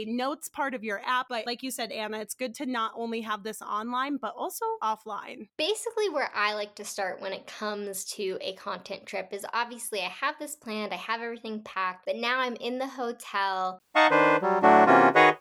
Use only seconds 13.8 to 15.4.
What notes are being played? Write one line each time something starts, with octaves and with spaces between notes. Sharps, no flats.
D#4 D#5 F5 F#5 A5 C#6
D#3 D4 B4 C5
F#3 G3
A2 F#3 A3 D4 F#4
C3 E3 A#3 C#4 F4 F#4
D#3 F#4 G#4 B4 C#5 D#5